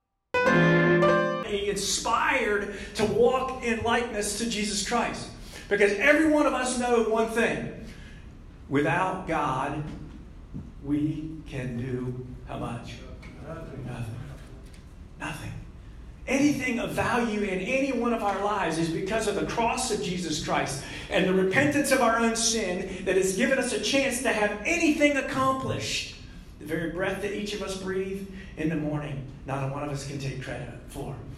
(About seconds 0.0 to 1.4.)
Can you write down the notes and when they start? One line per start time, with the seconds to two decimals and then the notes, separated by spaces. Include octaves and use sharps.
0.34 B4
0.46 E3 G#3 B3 D4 F4 C5
1.02 D5
1.08 C5